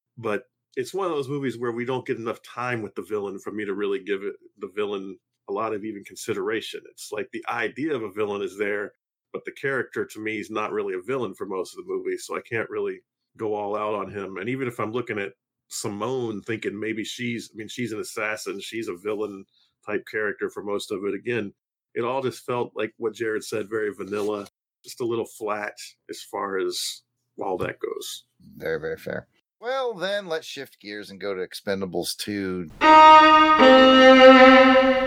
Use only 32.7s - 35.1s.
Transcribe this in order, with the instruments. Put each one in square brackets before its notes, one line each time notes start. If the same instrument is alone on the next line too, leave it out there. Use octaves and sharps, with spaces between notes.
[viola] D#4
C4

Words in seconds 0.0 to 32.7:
But it's one of those movies where we don't get enough time with the villain for me to really give it the villain a lot of even consideration. It's like the idea of a villain is there, but the character to me is not really a villain for most of the movie. So I can't really go all out on him. And even if I'm looking at Simone thinking maybe she's, I mean, she's an assassin, she's a villain type character for most of it. Again, it all just felt like what Jared said, very vanilla, just a little flat as far as all that goes. Very, very fair. Well, then let's shift gears and go to Expendables 2.